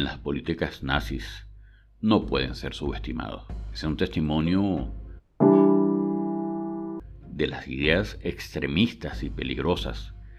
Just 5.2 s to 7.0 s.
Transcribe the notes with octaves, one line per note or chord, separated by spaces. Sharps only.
E3 G3 D4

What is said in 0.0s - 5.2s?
las políticas nazis no pueden ser subestimados. Es un testimonio